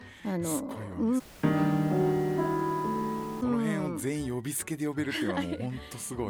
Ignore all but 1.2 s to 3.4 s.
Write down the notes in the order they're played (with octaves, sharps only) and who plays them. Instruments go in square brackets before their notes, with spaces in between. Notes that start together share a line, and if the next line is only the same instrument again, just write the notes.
[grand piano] G2 [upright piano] D#3
[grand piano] F#3
E4
A3